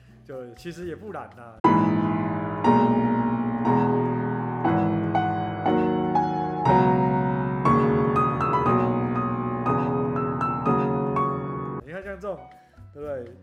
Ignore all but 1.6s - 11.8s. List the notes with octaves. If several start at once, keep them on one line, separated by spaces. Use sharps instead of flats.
A#1 G#2 E3 B5
B1 A#2 G#3 A#5
E1 E2 B2 G#3 A#5
G#1 G#2 E3 F#5
F#5
D#2 D#3 F#3 F#5
G#5
C#2 B2 F#3 A#5
E1 D#2 C#3 C#6
D#6
E6
B5
B1 A#2 F#3 D#6
D#6
E1 E2 C#3 D#6
E6
E6
D#2 C#3 F#3 D#6
C#6